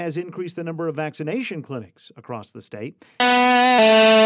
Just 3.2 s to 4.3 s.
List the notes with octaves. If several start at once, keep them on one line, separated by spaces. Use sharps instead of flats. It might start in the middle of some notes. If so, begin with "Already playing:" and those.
Already playing: B3
A3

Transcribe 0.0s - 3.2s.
has increased the number of vaccination clinics across the state.